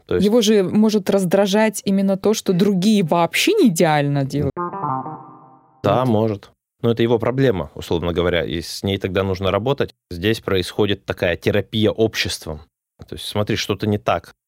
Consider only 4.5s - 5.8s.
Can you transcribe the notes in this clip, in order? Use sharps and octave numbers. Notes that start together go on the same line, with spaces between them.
F3
G3
D3
C3
D#3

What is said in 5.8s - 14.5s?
Да, может. Но это его проблема, условно говоря, и с ней тогда нужно работать. Здесь происходит такая терапия обществом. То есть смотри, что-то не так.